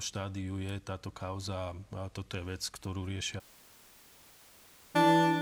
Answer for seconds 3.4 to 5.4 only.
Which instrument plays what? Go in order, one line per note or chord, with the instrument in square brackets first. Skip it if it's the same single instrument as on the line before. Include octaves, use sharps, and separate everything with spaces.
[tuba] E3 [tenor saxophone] D4